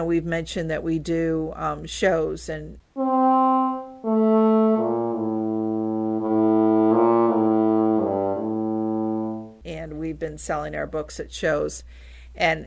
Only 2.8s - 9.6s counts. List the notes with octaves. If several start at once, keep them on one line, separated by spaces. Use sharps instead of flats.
C4
A3
A#2
A2
A2
A#2
A2
G2
A2